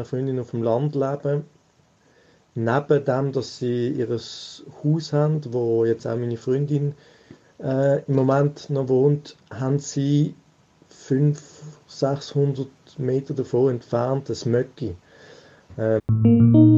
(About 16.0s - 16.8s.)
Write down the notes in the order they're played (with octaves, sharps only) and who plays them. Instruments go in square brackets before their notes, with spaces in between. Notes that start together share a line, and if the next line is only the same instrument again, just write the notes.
[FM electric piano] A2
A#3
A#2
D#4